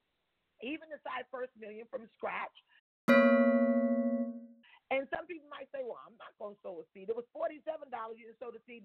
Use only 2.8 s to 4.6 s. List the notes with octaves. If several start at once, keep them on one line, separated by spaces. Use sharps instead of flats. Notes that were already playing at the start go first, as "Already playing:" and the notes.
A#3 B3 C#5 B6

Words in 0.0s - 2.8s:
even inside First Million from scratch.